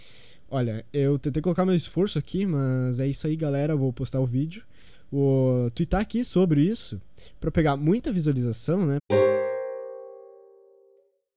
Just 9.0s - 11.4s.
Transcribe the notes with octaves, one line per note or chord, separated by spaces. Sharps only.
G4 A#4 C5 C#5